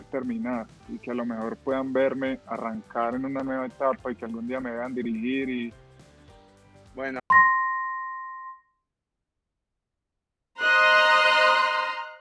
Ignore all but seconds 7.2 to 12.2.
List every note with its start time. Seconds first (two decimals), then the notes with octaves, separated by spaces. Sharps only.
7.30 C6 A#6
10.59 C5 D#5 A#5 C6 F#6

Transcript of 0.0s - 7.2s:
terminar y que a lo mejor puedan verme arrancar en una nueva etapa y que algún día me vean dirigir y Bueno,